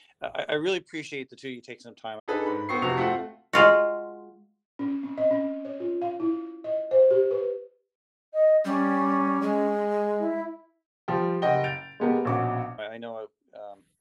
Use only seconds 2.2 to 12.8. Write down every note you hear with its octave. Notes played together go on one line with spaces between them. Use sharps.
D4 D#4 G#4 A4 B4
G#2 B5
B3 C4 C#6 C7
F2 C3 F#4 C#6 F7
A3 C4 F4 F#4 F#5
G#3 F4 F#4
C#4
C4
D#5
C#4
C#5
F4
F5
E4
D#5
C5
G4
B4
D#5
G3 C#4
G#3
E4
F3 G3 G5
F#1 G4 D#5 F#5 G5 G7
G6 A6 D7 F7
G#3 A#3 B3 G4 A#4
A#1 B2 C#4 F#4 D6